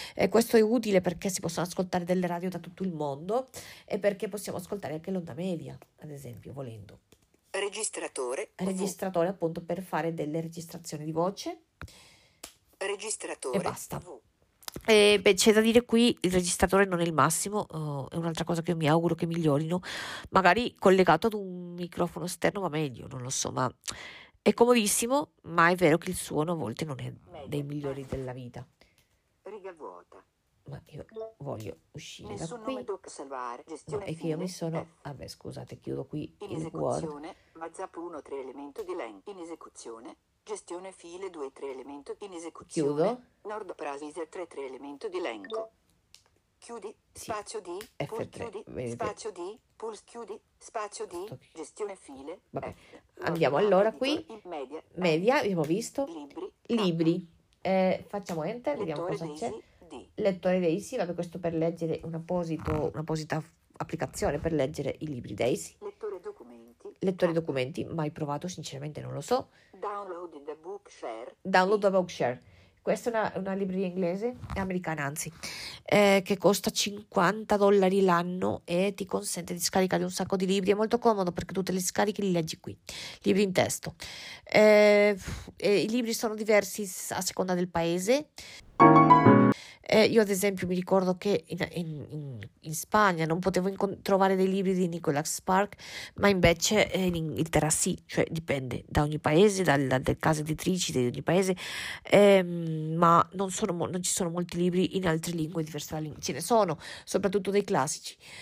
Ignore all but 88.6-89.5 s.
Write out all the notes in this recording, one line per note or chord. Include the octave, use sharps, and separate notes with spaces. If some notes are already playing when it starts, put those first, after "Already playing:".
D#3 A#3 C#4 E4 C#6
C#6
B5
B2 G#3 C#4